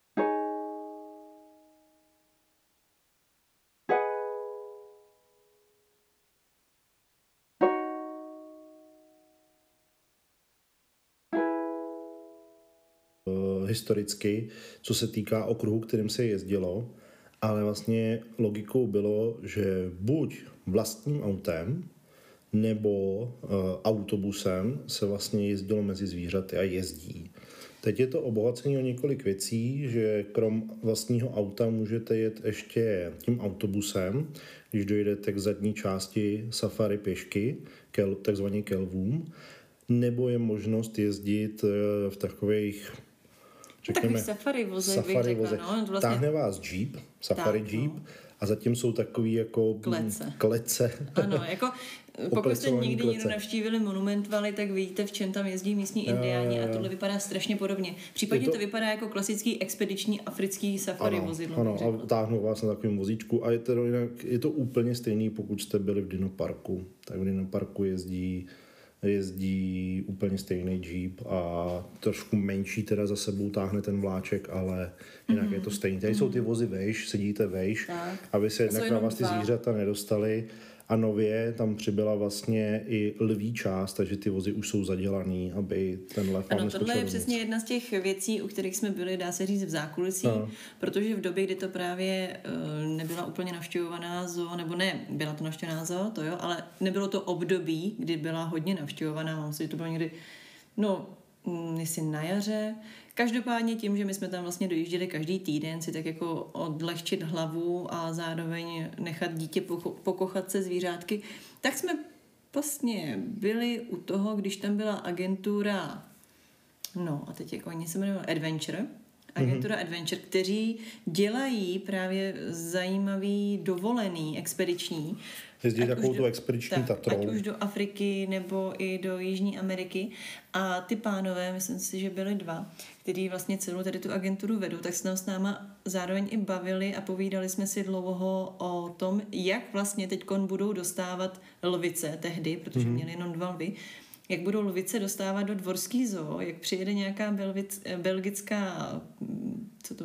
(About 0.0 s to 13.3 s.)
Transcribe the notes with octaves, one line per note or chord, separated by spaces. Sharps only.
D#4 G#4 C#5
G#4 B4 D#5 F#5
D#4 F#4 C#5
E4 G#4 B4